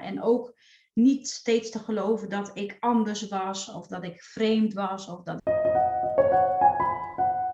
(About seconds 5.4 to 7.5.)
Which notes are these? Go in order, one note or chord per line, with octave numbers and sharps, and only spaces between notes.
D#5
D#5
F#5
D#5
C#5
F#5
G#5
B5
F#5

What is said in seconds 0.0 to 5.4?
En ook niet steeds te geloven dat ik anders was, of dat ik vreemd was, of dat